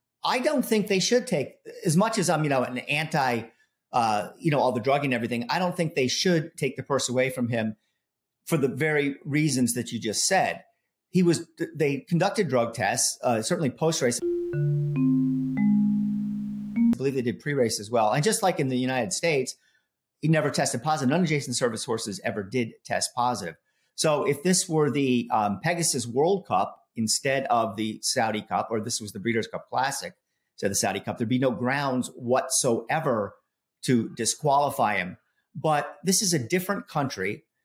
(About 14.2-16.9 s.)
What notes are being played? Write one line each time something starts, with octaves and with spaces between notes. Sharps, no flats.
F4
D3
C4
G#3
A#3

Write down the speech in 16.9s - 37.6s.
I believe they did pre race as well. And just like in the United States, he never tested positive. None of Jason's Servis horses ever did test positive. So if this were the um, Pegasus World Cup instead of the Saudi Cup, or this was the Breeders' Cup Classic, so the Saudi Cup, there'd be no grounds whatsoever to disqualify him. But this is a different country